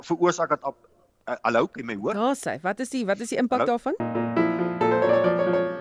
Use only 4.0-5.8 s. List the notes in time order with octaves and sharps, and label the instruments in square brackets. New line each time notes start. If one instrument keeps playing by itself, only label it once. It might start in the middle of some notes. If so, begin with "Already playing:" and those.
Already playing: [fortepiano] A#2 D#4
A#2
F3 E4
F3
A#2 A4
C5
A#2 C#5
D5
C#5
F3 D5
C#5
F3
C#5